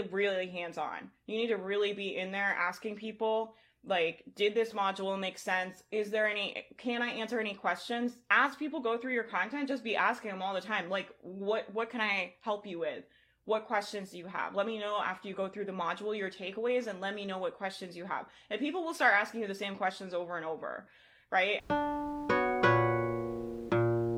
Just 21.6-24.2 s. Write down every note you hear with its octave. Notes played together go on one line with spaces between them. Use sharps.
D4
B3 F#4 C#5
A#2 B4 C#5 F#5
A#2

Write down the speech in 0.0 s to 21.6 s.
really hands on. You need to really be in there asking people, like, did this module make sense? Is there any, can I answer any questions? As people go through your content, just be asking them all the time, like, what, what can I help you with? What questions do you have? Let me know after you go through the module your takeaways and let me know what questions you have. And people will start asking you the same questions over and over right?